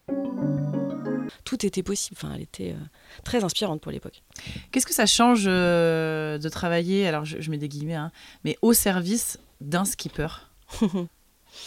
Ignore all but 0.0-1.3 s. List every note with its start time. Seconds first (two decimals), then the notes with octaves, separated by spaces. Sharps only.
0.08 G3 C#4
0.25 B3
0.37 D4
0.41 D3 C#4
0.57 D3
0.73 A#3 C#4
0.90 D#4
1.05 C4 G#4